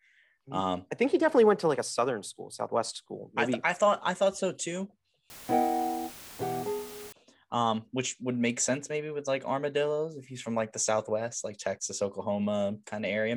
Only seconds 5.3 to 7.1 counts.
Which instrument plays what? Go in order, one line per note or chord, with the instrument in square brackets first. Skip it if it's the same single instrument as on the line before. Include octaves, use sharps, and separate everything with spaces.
[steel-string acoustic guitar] B3 E4 A#4 D#5 F#5 G5
B2 E3 G4 F#5
G#4 A5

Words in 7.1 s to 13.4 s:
Um, which would make sense maybe with like armadillos if he's from like the southwest, like Texas, Oklahoma kind of area.